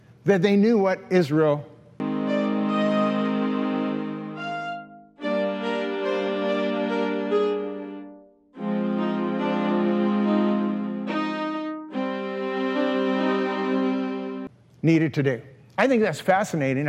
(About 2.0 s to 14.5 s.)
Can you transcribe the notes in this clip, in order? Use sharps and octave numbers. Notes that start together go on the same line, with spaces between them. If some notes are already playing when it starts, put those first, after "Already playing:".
Already playing: D#3 G#3 C4
D5
D#5
F5
G3 A#3 D4 D5
A#4
C5
D5
A#4
G#4
F3 G#3 C4
D#4
D4
D#4
D#4
G3 C4
D4
D#4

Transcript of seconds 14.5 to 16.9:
needed to do. I think that's fascinating.